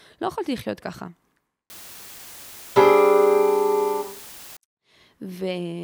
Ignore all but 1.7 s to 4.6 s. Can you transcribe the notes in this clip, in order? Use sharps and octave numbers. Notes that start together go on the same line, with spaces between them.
G3 C4 D4 G#4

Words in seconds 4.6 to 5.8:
ו...